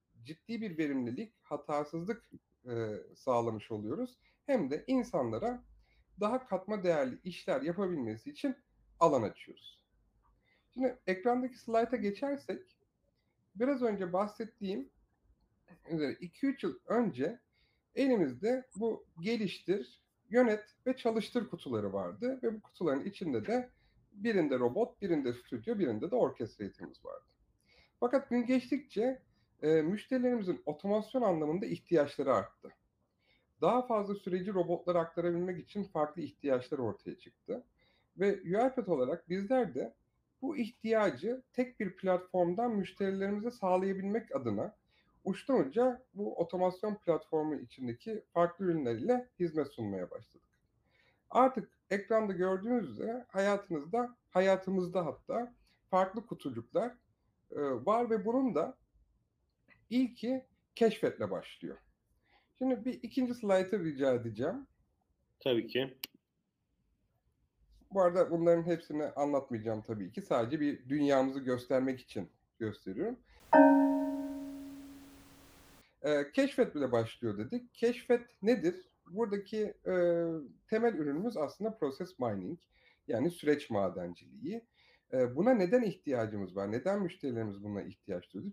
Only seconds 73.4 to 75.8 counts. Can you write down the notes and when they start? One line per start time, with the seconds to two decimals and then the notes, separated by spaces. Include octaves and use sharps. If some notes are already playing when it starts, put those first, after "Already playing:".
73.53 C#4 D4 C#5 D#5 A5 A#5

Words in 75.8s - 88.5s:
E, keşfet bile başlıyor dedik. Keşfet nedir? Buradaki e, temel ürünümüz aslında process mining. Yani süreç madenciliği. E, buna neden ihtiyacımız var? Neden müşterilerimiz buna ihtiyaç duydu?